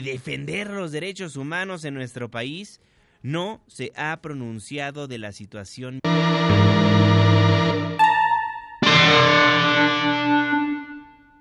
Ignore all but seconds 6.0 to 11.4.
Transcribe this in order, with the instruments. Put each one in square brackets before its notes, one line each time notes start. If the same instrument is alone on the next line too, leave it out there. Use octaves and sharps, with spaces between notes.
[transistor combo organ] E3 D4 A#4
[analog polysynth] G#2
A5 A#5
[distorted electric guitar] D4 C6